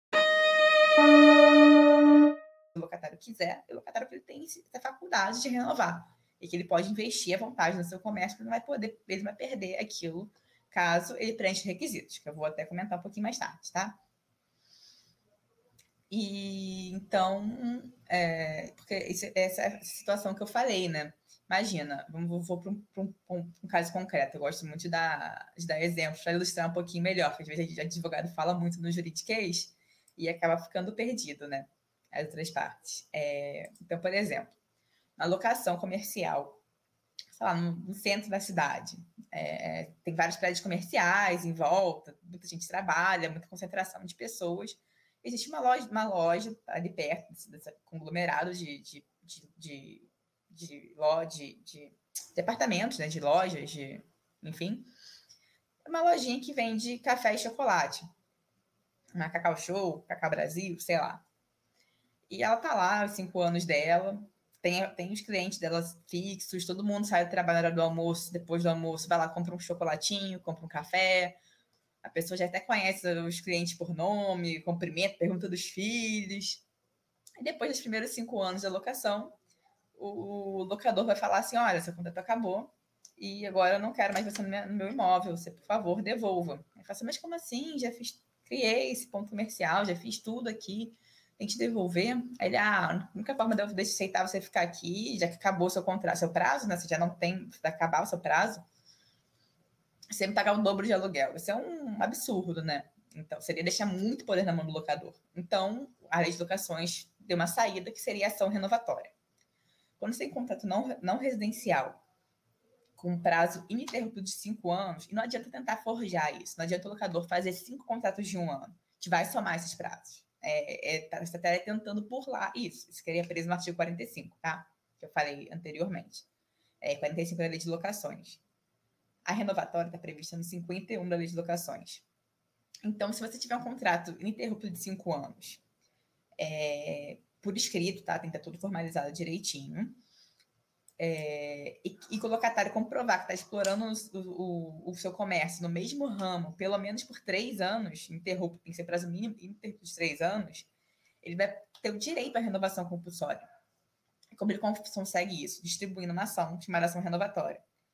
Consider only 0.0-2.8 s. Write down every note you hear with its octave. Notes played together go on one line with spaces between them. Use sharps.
D#5
D4